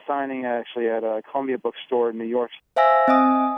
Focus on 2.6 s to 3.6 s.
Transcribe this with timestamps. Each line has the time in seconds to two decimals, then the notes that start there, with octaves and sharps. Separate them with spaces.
2.76 C5 E5 F5 G#5 E6 A#6
3.08 C4 D#5 G#5 D#6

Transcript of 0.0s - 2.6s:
signing actually at a Columbia Bookstore in New York